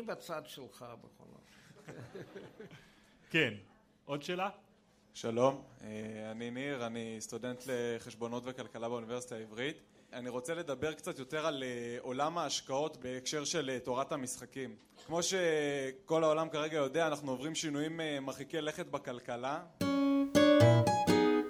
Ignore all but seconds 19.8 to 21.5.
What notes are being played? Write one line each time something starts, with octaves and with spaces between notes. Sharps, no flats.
C#4
D4 C#5
A#2 E4
G#5
B3 D#4 G#4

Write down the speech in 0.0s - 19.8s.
בצד שלך בכל אופן. כן. עוד שאלה? שלום, אה, אני ניר, אני סטודנט לחשבונות וכלכלה באוניברסיטה העברית. אני רוצה לדבר קצת יותר על אה, עולם ההשקעות בהקשר של אה, תורת המשחקים. כמו שכל העולם כרגע יודע, אנחנו עוברים שינויים מרחיקי לכת בכלכלה,